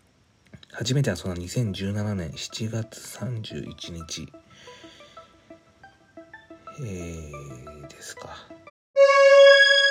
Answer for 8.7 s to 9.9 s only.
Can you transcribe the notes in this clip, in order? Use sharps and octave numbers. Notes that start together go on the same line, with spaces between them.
C#5
G#6